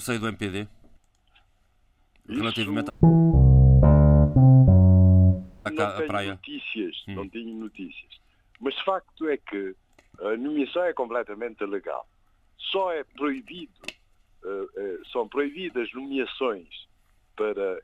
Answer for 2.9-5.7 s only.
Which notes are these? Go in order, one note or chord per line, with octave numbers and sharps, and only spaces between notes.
E3
C2
D2
C3
F#2